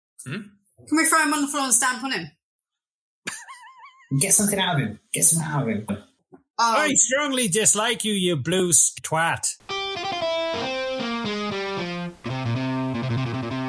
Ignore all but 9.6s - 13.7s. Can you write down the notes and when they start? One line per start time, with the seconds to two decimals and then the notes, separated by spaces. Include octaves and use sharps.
9.70 G4
9.96 F4
10.04 G4
10.12 F4
10.22 E4
10.54 A#3
10.61 C4
11.00 A#3
11.26 G#3
11.52 G3
11.78 F3
12.26 A#2
12.30 C3
12.46 A#2
12.56 C3
12.95 A#2
13.03 C3
13.10 A#2
13.17 C3
13.26 A#2
13.34 C3
13.43 A#2
13.51 C3